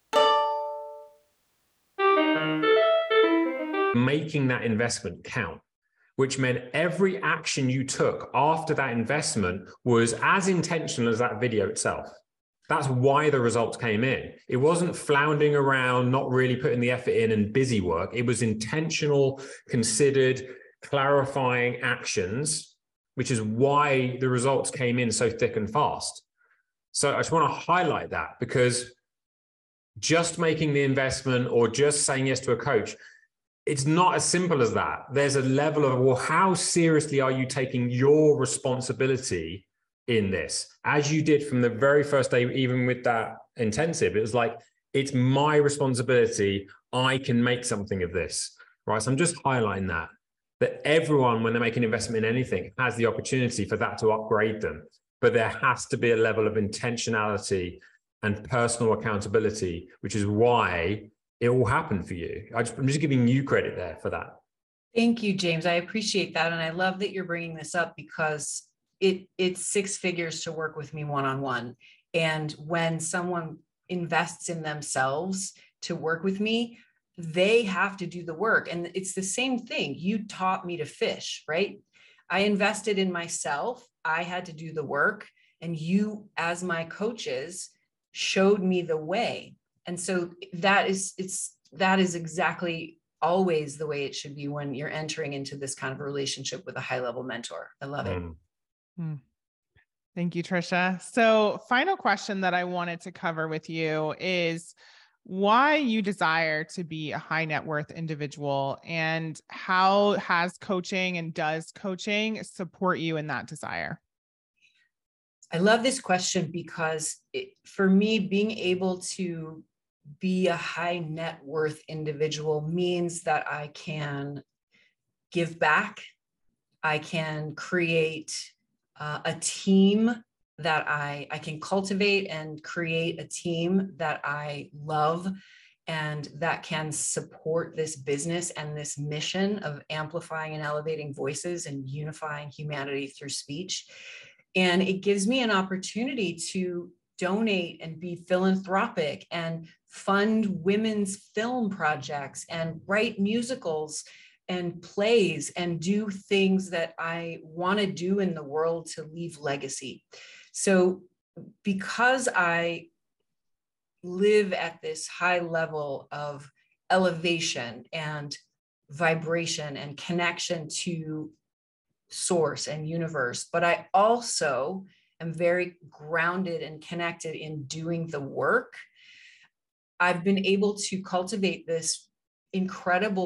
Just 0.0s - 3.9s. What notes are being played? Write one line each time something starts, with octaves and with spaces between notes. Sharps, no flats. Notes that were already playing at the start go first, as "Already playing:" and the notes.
A4 D5
G4
D#4
D#3
A4
E5
A4
E4
C4
D#4
G4